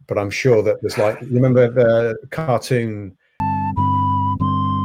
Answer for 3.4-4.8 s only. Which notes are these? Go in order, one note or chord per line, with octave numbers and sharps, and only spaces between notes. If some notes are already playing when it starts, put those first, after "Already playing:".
Already playing: G2 D3 G3 C4 A5
G2 D3 G3 C4 B5
G2 D3 G3 C4 C6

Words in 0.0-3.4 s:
But I'm sure that there's like you remember the cartoon